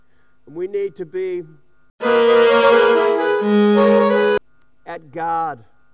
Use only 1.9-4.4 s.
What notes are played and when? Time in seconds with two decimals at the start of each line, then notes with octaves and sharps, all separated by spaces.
2.03 A#3 B4 D#5
2.26 B4 D#5
2.49 A#4 C#5
2.62 C#5
2.71 G#4 B4
2.95 E4 G#4
3.17 G#4 B4
3.42 G#3
3.76 A#4 C#5
3.99 C#5
4.10 G#4 B4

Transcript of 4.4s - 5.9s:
at guard,